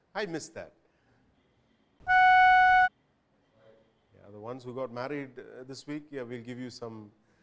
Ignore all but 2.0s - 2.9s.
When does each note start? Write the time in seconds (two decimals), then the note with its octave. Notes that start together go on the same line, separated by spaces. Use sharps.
2.09 F#5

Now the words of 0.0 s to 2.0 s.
I missed that.